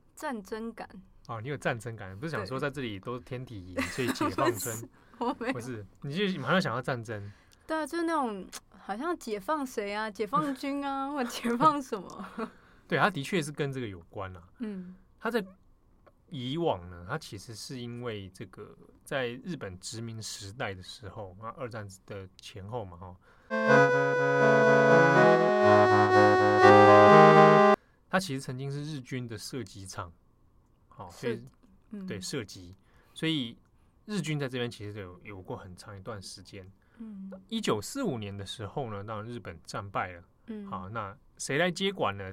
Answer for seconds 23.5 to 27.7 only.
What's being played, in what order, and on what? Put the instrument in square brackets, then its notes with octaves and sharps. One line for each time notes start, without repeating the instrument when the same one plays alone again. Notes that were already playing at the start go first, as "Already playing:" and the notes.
Already playing: [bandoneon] A3 C5
C#3 B4
C#3
C#3
A3
C#3
E3
G#3 F#4
G#3
G#2
G#2
G#2
G#2
G#2 G4
G#3
D#3
G#3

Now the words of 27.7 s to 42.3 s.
它其实曾经是日军的射击场，好，所以对射击，所以日军在这边其实有有过很长一段时间。嗯，一九四五年的时候呢，当然日本战败了，嗯，好，那谁来接管呢？